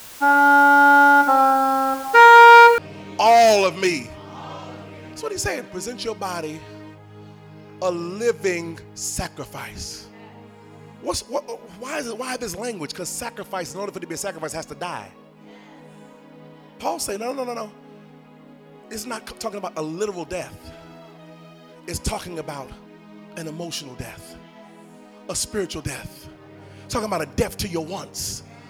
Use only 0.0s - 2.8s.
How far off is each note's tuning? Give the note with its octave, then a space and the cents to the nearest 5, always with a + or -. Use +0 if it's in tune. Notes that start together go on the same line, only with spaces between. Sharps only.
C#4 +45
C4 +40
A#4 +10